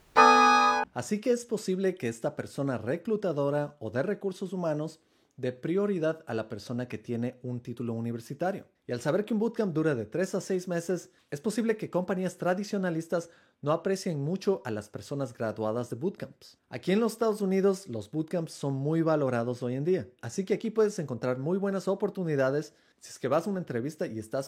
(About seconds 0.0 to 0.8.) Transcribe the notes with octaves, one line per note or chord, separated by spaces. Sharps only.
B3 A4 D5 G#5 D#6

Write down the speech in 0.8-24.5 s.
Así que es posible que esta persona reclutadora o de recursos humanos dé prioridad a la persona que tiene un título universitario. Y al saber que un bootcamp dura de 3 a 6 meses, es posible que compañías tradicionalistas no aprecien mucho a las personas graduadas de bootcamps. Aquí en los Estados Unidos los bootcamps son muy valorados hoy en día, así que aquí puedes encontrar muy buenas oportunidades si es que vas a una entrevista y estás